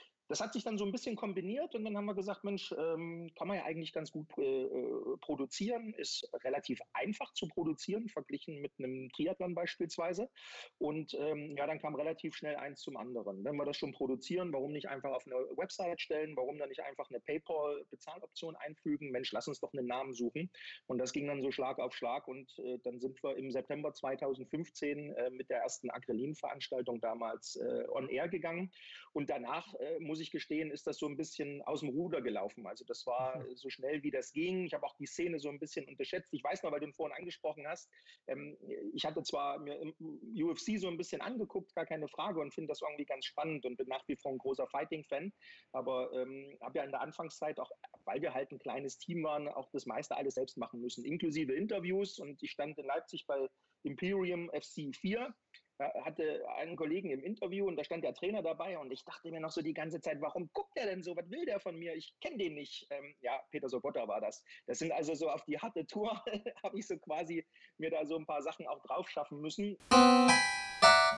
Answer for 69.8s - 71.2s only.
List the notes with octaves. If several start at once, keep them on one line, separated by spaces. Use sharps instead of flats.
B3 C4
G5 G#5 B5
D5 E5 F#5 A#5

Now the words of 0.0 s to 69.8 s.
das hat sich dann so ein bisschen kombiniert und dann haben wir gesagt, Mensch, ähm, kann man ja eigentlich ganz gut äh, äh, produzieren, ist relativ einfach zu produzieren, verglichen mit einem Triathlon beispielsweise. Und ähm, ja, dann kam relativ schnell eins zum anderen. Wenn wir das schon produzieren, warum nicht einfach auf eine Website stellen, warum dann nicht einfach eine PayPal-Bezahloption einfügen? Mensch, lass uns doch einen Namen suchen. Und das ging dann so Schlag auf Schlag und äh, dann sind wir im September 2015 äh, mit der ersten Acrelin-Veranstaltung damals äh, on air gegangen. Und danach äh, muss ich gestehen, ist das so ein bisschen aus dem Ruder gelaufen. Also das war mhm. so schnell, wie das ging. Ich habe auch die Szene so ein bisschen unterschätzt. Ich weiß noch, weil du ihn vorhin angesprochen hast, ähm, ich hatte zwar mir UFC so ein bisschen angeguckt, gar keine Frage, und finde das irgendwie ganz spannend und bin nach wie vor ein großer Fighting-Fan. Aber ähm, habe ja in der Anfangszeit auch, weil wir halt ein kleines Team waren, auch das meiste alles selbst machen müssen, inklusive Interviews. Und ich stand in Leipzig bei Imperium FC 4 hatte einen Kollegen im Interview und da stand der Trainer dabei und ich dachte mir noch so die ganze Zeit, warum guckt er denn so? Was will der von mir? Ich kenne den nicht. Ähm, ja, Peter Sobotta war das. Das sind also so auf die harte Tour, habe ich so quasi mir da so ein paar Sachen auch drauf schaffen müssen.